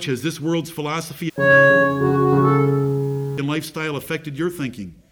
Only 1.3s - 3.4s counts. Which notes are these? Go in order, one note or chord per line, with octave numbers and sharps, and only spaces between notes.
C#3 C#5
C#3
C#3 F#4
F#4
C#3
A4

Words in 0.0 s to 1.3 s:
has this world's philosophy